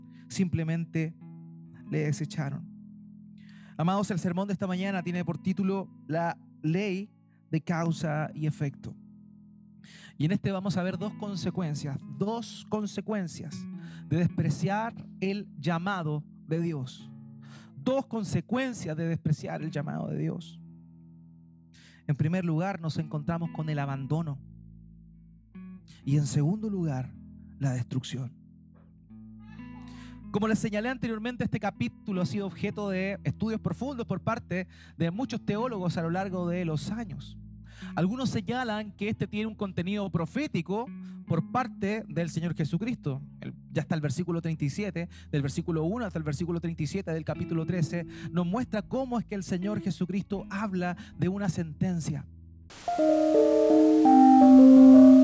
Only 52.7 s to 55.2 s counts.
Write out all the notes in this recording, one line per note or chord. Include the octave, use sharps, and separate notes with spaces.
F5
D#4 D#5
D5
D#5
A4 D5
D#5
D#4 F5
C4 G5
C4 D5
C5
C4 D5
D#5